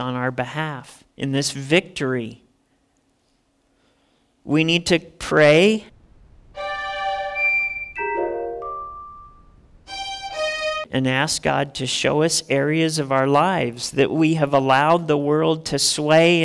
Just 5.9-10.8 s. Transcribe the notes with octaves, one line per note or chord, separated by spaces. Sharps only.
D5 G5
D7
G4 G#4 A#5 G6 B6 E7
F4 G4 A#4 C#5 D#5 F5
D6
G5
D#5